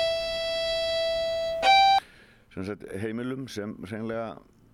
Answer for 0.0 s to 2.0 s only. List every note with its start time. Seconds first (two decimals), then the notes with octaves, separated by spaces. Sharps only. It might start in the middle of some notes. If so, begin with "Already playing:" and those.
Already playing: E5
1.62 G5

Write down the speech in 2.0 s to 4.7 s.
sem sagt, heimilum sem reynlega